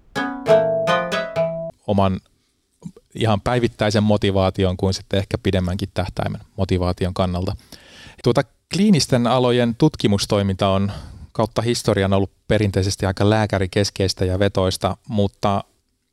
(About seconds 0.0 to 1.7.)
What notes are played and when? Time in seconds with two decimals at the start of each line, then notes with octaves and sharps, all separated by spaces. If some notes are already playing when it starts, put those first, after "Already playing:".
0.16 B3 C#4
0.46 A#2 E3 A3 A#3
0.87 F3 F4 B4 D#5 G5
1.12 B4 C#5 D#5 E5
1.36 E3